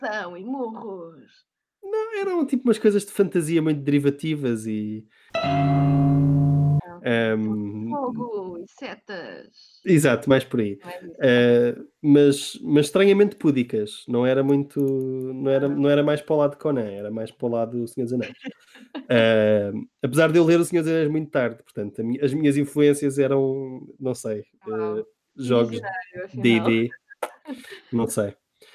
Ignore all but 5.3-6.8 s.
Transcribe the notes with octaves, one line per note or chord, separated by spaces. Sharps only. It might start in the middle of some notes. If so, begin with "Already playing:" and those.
E5
F#2 D3 F#3 C#4 F5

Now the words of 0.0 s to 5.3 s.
e murros. Não, eram tipo umas coisas de fantasia muito derivativas e.